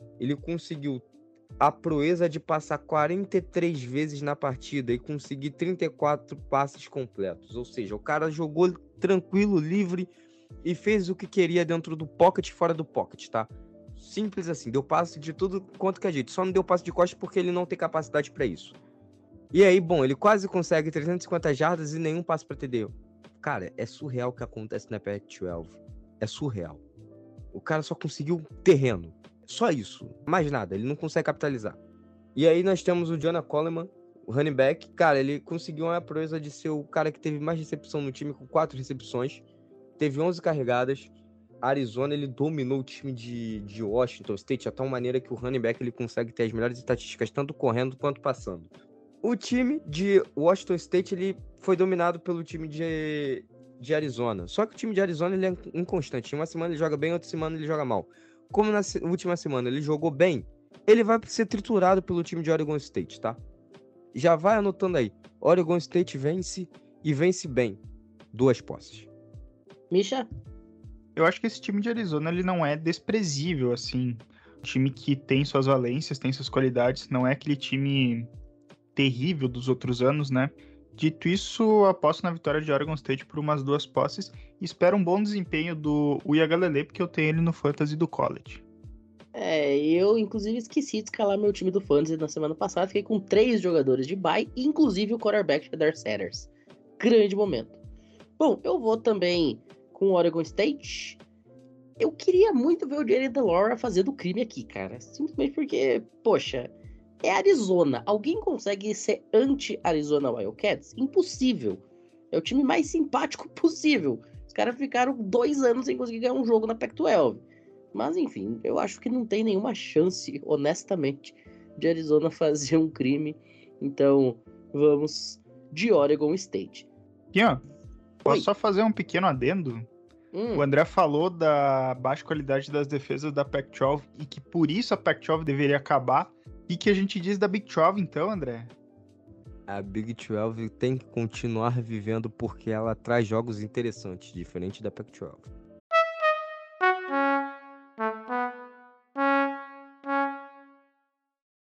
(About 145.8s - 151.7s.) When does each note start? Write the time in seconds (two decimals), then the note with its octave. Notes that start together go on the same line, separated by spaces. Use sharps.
145.93 E5
146.22 D#5
146.81 F#4
147.11 C#4
148.00 A3
148.29 B3
149.18 C#4
150.06 C#4